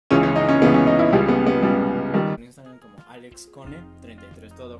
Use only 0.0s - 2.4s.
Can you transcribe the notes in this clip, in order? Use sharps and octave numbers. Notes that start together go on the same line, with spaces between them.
C#2 C#3 E3 C#4
C#4
D#4
C#4
C#2 C#3 E3 B3
C#4
D#4
E4
C#2 C#3 G3 G4
B3
B3
C#2 C#3 G3
D#3 G3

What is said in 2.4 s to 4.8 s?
en Instagram como AlexCone33, todo